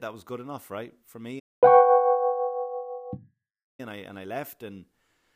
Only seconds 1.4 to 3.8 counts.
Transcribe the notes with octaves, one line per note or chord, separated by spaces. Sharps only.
B4 F#5 G5 C#6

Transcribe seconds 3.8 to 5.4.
And I and I left, and